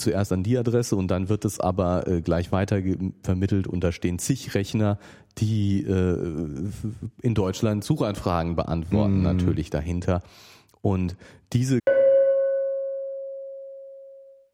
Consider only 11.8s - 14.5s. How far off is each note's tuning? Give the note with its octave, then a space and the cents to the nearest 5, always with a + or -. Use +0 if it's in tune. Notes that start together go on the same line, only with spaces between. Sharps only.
C#5 -35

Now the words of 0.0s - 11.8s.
zuerst an die Adresse und dann wird es aber äh, gleich weiter vermittelt und da stehen zig Rechner, die äh, in Deutschland Suchanfragen beantworten natürlich dahinter. Und diese